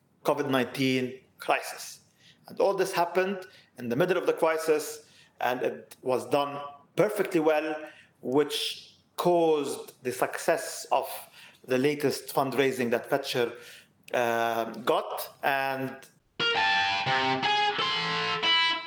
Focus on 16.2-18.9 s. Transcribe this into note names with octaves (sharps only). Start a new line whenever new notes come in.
A#4
G5 A5
C3
G#4 G#5
A4 C6
E4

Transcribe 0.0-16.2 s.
COVID-19 crisis. And all this happened in the middle of the crisis, and it was done perfectly well, which caused the success of the latest fundraising that Fetchr uh, got and